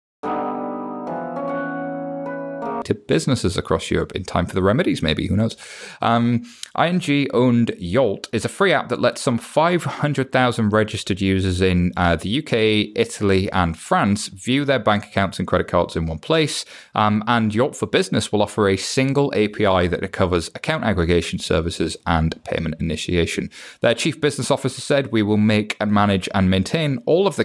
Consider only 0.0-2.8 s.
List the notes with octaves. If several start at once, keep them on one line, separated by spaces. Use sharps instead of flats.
D3 G3 B3 D#4
E3 F3
C#4
C#4 F#5
B4
C#3 A#3